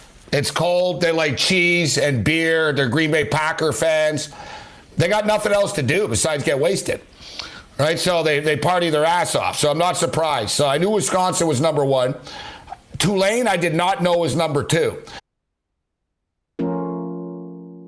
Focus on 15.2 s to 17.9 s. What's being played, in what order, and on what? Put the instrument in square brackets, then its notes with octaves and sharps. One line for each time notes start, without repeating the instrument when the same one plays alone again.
[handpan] F3 A3 C#4 F4 A#4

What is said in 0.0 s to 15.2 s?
It's cold. They like cheese and beer. They're Green Bay Packer fans. They got nothing else to do besides get wasted. Right? So they, they party their ass off. So I'm not surprised. So I knew Wisconsin was number one. Tulane, I did not know was number two,